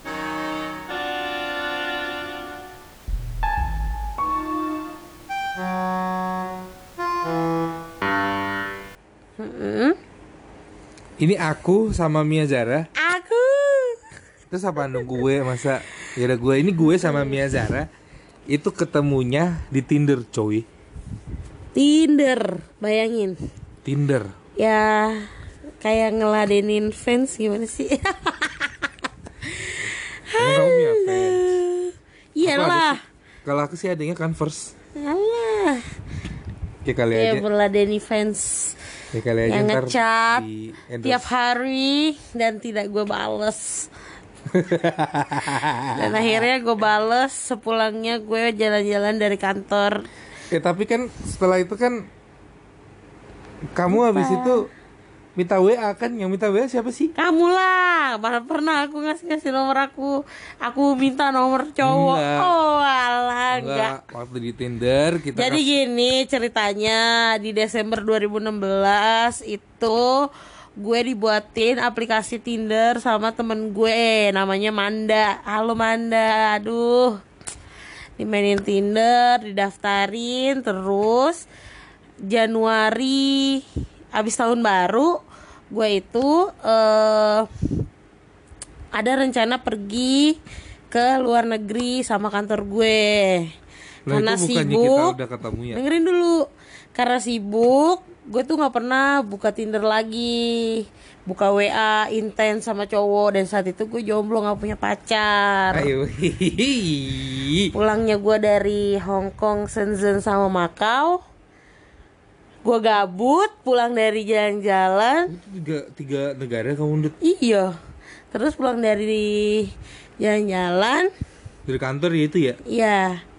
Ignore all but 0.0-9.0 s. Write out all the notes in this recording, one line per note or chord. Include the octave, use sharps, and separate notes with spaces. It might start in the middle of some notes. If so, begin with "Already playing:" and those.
D#3 F#3 C#4 D#4
C4 D4 F4 F#4
D#1
G#5 A5
G#1
D#4 F4 A5 C#6
G5
F#3
F4
E3
G2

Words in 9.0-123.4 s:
Mm-mm. Ini aku sama Mia Zara Aku. Terus apa dong gue? Masa Ya gue Ini gue sama Mia Zara Itu ketemunya di Tinder coy. Tinder, bayangin. Tinder. Ya kayak ngeladenin fans gimana sih? Kamu fans ada Iyalah. Kalau aku sih adanya Converse Alah. Ya kali Ya aja meladeni fans Ya kali aja yang endorse. tiap hari dan tidak gue bales. dan akhirnya gue bales sepulangnya gue jalan-jalan dari kantor. Eh tapi kan setelah itu kan Kamu habis itu Minta WA kan Yang minta WA siapa sih? Kamu lah, mana pernah aku ngasih ngasih nomor aku, aku minta nomor cowok. Enggak. Oh alah, enggak. Enggak Waktu di Tinder kita Jadi gini ceritanya di Desember 2016 itu gue dibuatin aplikasi Tinder sama temen gue namanya Manda. Halo Manda, aduh. Dimainin Tinder, didaftarin terus Januari habis tahun baru gue itu eh ada rencana pergi ke luar negeri sama kantor gue. Nah, Karena sibuk. kita udah ketemu ya? Dengerin dulu. Karena sibuk, gue tuh nggak pernah buka Tinder lagi. Buka WA intens sama cowok dan saat itu gue jomblo nggak punya pacar. Ayo. Pulangnya gue dari Hong Kong, Shenzhen sama Macau. Gue gabut, pulang dari jalan-jalan. Tiga, tiga negara kamu Dut. Iya. Terus pulang dari jalan-jalan, dari kantor ya itu ya Iya.